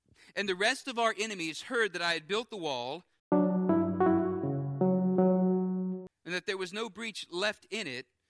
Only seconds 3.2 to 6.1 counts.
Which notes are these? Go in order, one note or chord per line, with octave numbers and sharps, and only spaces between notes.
F#3 D4
G2 E4
F#4
F#2 E4
C#3
F#3
F#3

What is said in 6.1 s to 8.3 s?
and that there was no breach left in it,